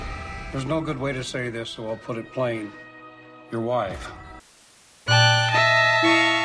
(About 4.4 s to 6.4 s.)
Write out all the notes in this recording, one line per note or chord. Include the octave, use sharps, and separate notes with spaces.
A#2 D5 G5 A5 F#6
D#5 E5 A5
E4 D#5 F5 C#6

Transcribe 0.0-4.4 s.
There's no good way to say this, so I'll put it plain. Your wife,